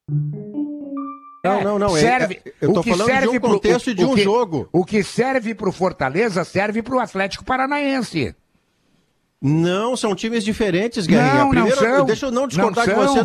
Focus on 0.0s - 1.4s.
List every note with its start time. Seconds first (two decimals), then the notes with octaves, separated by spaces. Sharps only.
0.08 D3
0.33 G#3
0.54 D4
0.81 C#4
0.97 D6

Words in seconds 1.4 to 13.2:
não, não, não, é- Serve, é- eu tô o falando de serve um pro- contexto o- e de o um que- jogo. O que serve pro Fortaleza serve pro Atlético Paranaense. Não, são times diferentes, Guerrinha. Não, não Primeiro, são. deixa eu não discordar Não de você são.